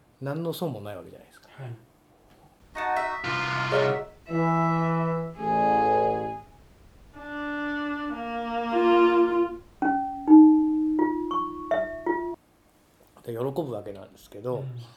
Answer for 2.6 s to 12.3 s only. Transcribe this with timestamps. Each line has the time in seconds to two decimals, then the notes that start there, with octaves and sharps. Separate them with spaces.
2.75 D#4 F#4 D#5 F#5 A5
2.96 E5
3.24 C2 F4 A#5 C6
3.72 F#4 G#4 A#4 C#5 D#5 E5
4.28 E3 E5
5.36 A1 G#4
7.18 D4
8.14 A#3
8.73 F4
9.82 C#4
10.28 D#4
10.99 F4
11.31 C#6
11.71 E5
12.06 F4